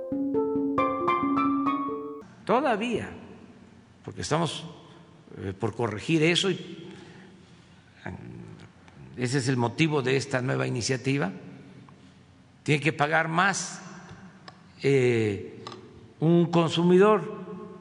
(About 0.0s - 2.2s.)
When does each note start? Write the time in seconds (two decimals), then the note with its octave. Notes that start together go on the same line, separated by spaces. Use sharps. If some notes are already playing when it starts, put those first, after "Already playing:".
Already playing: C5
0.12 C#4
0.34 A4
0.56 C#4
0.78 C5 C6 D6
1.01 F4
1.08 C6 D6
1.23 C#4
1.37 D6 E6
1.45 C#4
1.66 D4 C#6 D#6
1.88 A4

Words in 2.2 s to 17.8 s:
todavía, porque estamos eh, por corregir eso y ese es el motivo de esta nueva iniciativa tiene que pagar más eh, un consumidor